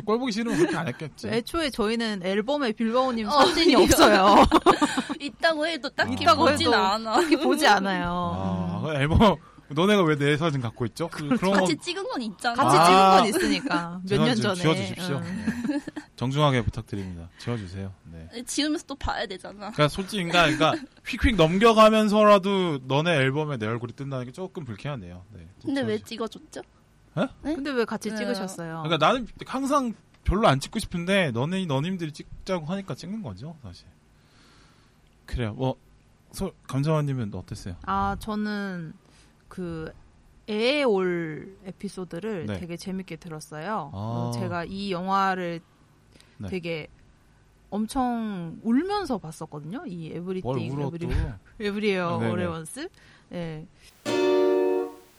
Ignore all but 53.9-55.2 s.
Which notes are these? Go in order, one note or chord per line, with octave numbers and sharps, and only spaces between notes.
D4 F4 F#4 A#4 D5